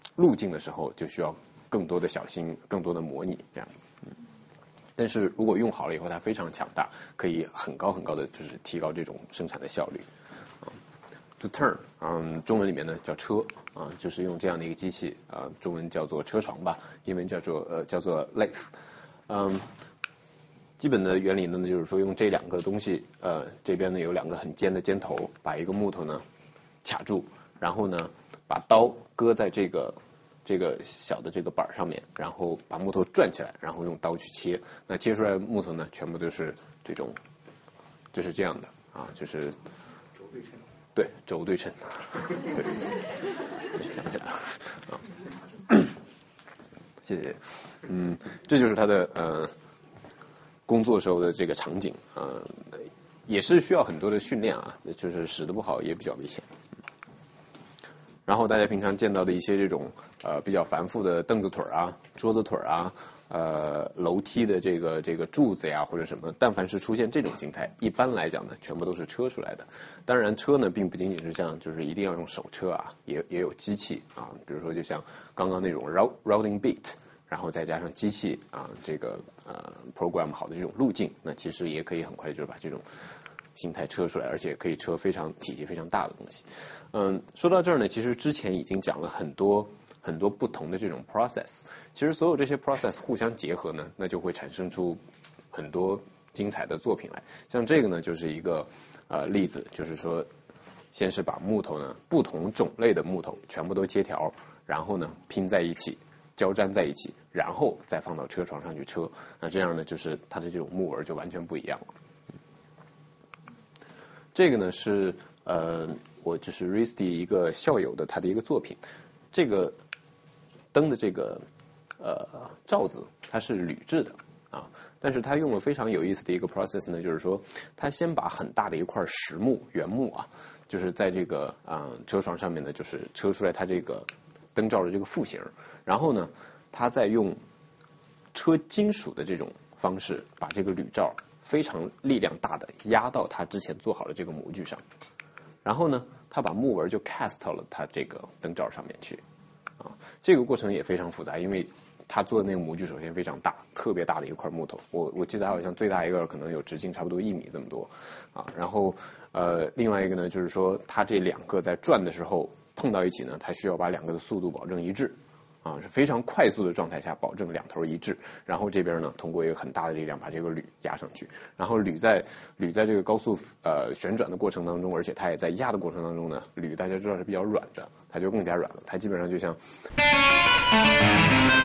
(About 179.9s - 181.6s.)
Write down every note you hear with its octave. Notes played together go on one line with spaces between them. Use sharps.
D4
C#4
F4
B4
B5
A3
D4
G#2
E3
C3
C5